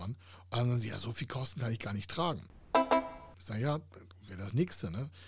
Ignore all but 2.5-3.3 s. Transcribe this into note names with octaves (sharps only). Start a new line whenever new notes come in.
C4 E4
C4 E4